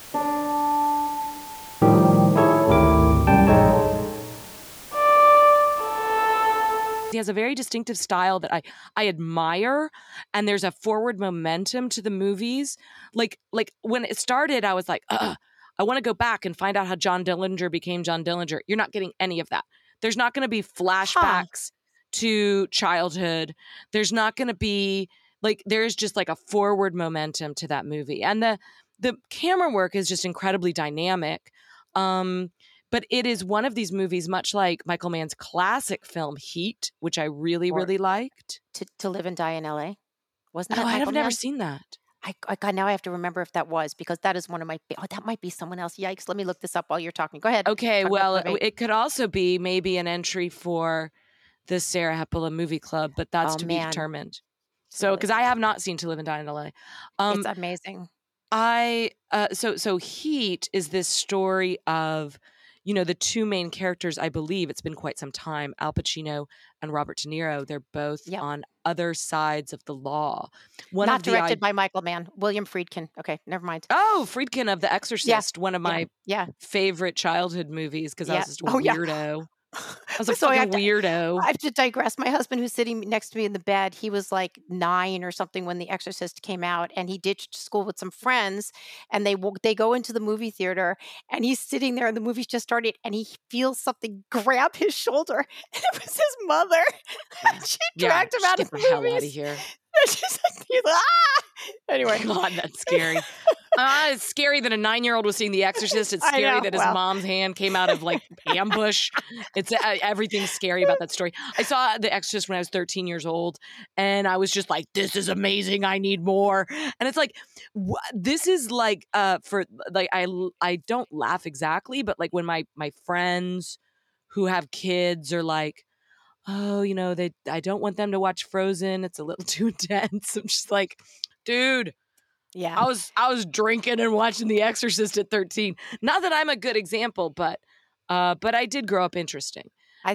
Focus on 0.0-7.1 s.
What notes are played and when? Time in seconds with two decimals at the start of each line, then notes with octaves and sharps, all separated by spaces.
0.14 D4
1.82 A2 D#3 F3 G3 G4
2.36 E4 G#4 A4 C#5
2.68 G#1 D2 E4 G4 A#4 D6
3.27 C2 F#2 G3 G5 A5
3.47 A#1 G#3 D#4 A4 C#5 A5
4.94 D5
5.84 A4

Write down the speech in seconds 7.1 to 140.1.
he has a very distinctive style that I I admire and there's a forward momentum to the movies. Like like when it started I was like, Ugh, I want to go back and find out how John Dillinger became John Dillinger. You're not getting any of that. There's not going to be flashbacks to childhood. There's not going to be like there's just like a forward momentum to that movie. And the the camera work is just incredibly dynamic. Um but it is one of these movies much like Michael Mann's classic film Heat, which I really Or- really liked. to, to live and die in LA. Wasn't that Oh, I've never seen that. I, I God, now I have to remember if that was because that is one of my. Oh, that might be someone else. Yikes! Let me look this up while you're talking. Go ahead. Okay, Talk well, it could also be maybe an entry for the Sarah Hepola Movie Club, but that's Oh, to man. be determined. So, because I have not seen To Live and Die in LA, um, it's amazing. I uh, so so Heat is this story of you know the two main characters. I believe it's been quite some time. Al Pacino and Robert De Niro. They're both Yep. on other sides of the law. One Not directed I- by Michael Mann. William Friedkin. Okay, never mind. oh Friedkin of The Exorcist, one of my yeah. favorite childhood movies because I was just a Oh, yeah. weirdo. I was like, So I have to- weirdo. I have to digress. My husband, who's sitting next to me in the bed, he was like nine or something when The Exorcist came out, and he ditched school with some friends, and they they go into the movie theater, and he's sitting there, and the movie's just started, and he feels something grab his shoulder, and it was his mother, she dragged him out of the the hell out of here. And she's like, he's like, ah! Anyway, God, that's scary. uh, it's scary that a nine-year-old was seeing The Exorcist. It's scary know, that his mom's hand came out of like ambush. It's uh, everything's scary about that story. I saw The Exorcist when I was 13 years old, and I was just like, "This is amazing. I need more." And it's like, wh- this is like, uh, for like, I I don't laugh exactly, but like when my my friends who have kids are like. Oh, you know, they I don't want them to watch Frozen. It's a little too intense. I'm just like, dude, yeah. I was I was drinking and watching The Exorcist at 13. Not that I'm a good example, but uh, but I did grow up interesting. I